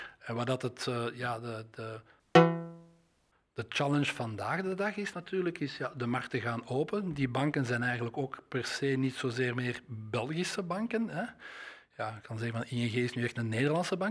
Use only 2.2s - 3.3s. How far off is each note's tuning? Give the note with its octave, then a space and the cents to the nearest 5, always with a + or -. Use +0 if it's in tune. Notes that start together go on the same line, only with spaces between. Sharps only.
E3 +30 F#4 +0 B4 +15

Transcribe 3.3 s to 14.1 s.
de challenge vandaag de dag is natuurlijk, is ja, de markten gaan open. Die banken zijn eigenlijk ook per se niet zozeer meer Belgische banken. Hè? Ja, ik kan zeggen van ING is nu echt een Nederlandse bank.